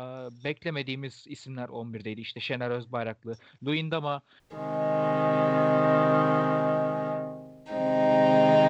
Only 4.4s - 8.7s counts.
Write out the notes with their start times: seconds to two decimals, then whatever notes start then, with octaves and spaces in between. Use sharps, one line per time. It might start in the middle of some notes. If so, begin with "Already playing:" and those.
4.56 C3 D#3 G#3
7.73 C3 D#3 G#3 C4 D#4